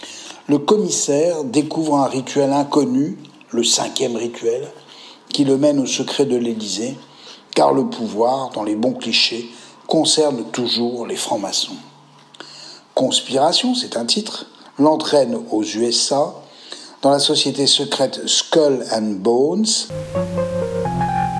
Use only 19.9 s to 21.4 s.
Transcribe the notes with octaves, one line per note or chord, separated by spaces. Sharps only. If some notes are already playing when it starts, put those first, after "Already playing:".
Already playing: G2 D#3 C5
G2 F3 C#5
C5
A#4
C#2 C3 F3 G#5
G#5
G5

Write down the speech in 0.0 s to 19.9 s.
le commissaire découvre un rituel inconnu, le cinquième rituel, qui le mène au secret de l'Élysée, car le pouvoir, dans les bons clichés, concerne toujours les francs-maçons. Conspiration, c'est un titre, l'entraîne aux USA, dans la société secrète Skull and Bones,